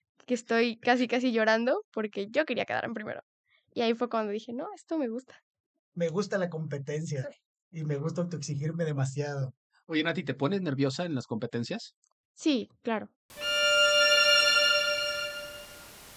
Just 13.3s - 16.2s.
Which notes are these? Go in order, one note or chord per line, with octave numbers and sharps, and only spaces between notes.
D5 F6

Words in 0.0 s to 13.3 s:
que estoy casi casi llorando porque yo quería quedar en primero. Y ahí fue cuando dije, no, esto me gusta. Me gusta la competencia y me gusta autoexigirme demasiado. Oye, Nati, ¿te pones nerviosa en las competencias? Sí, claro,